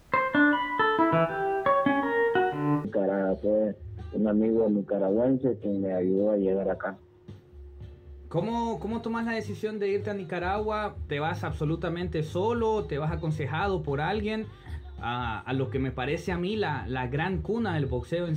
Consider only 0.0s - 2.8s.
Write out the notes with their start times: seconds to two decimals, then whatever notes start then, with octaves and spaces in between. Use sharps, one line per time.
0.14 C5
0.35 D4
0.53 B5
0.79 A4
0.99 E4
1.13 E3
1.29 G4
1.66 C#5
1.86 C#4
2.03 A#4
2.35 F#4
2.52 D3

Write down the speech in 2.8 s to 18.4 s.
fue, un amigo nicaragüense quien me ayudó a llegar acá. ¿Cómo, ¿Cómo tomas la decisión de irte a Nicaragua? ¿Te vas absolutamente solo? ¿Te vas aconsejado por alguien? A, a lo que me parece a mí la, la gran cuna del boxeo en